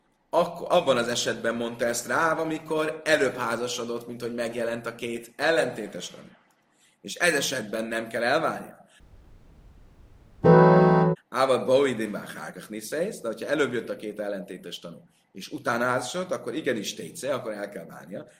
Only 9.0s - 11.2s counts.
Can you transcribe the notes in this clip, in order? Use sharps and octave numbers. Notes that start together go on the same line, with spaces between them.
E3 F#3 A3 C4 D#4 A4 B4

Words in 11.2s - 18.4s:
Áva Boidin Báhákach Niszész, de hogyha előbb jött a két ellentétes tanú, és utána házasodott, akkor igenis tétsze, akkor el kell válnia.